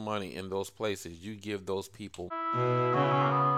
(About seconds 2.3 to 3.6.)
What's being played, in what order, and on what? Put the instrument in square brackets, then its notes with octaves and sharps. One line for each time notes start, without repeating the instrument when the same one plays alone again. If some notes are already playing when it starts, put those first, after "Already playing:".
Already playing: [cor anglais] E4
[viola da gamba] B2
[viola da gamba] C#3 [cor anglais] F#4
[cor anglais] E4
C#4
A#3
B3